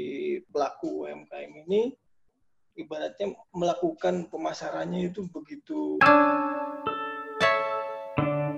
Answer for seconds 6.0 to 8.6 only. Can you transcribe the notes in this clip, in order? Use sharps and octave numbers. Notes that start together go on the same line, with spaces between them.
C#4 D4 G#5 E6
A4
C#5 E5 A5
D3 D4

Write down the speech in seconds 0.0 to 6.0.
pelaku UMKM ini ibaratnya melakukan pemasarannya itu begitu